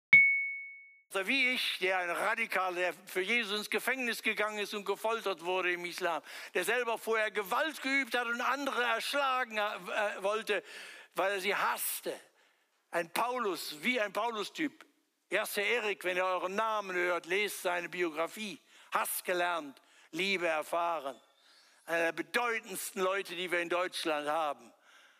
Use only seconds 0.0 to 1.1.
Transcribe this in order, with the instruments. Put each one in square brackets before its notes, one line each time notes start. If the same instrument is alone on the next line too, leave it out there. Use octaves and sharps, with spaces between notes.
[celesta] C#7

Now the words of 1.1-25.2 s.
sagt, wie ich, der ein Radikal, der für Jesus ins Gefängnis gegangen ist und gefoltert wurde im Islam, der selber vorher Gewalt geübt hat und andere erschlagen äh, wollte, weil er sie hasste. Ein Paulus, wie ein Paulus-Typ. Erster Erik, wenn ihr euren Namen hört, lest seine Biografie. Hass gelernt, Liebe erfahren. Einer der bedeutendsten Leute, die wir in Deutschland haben.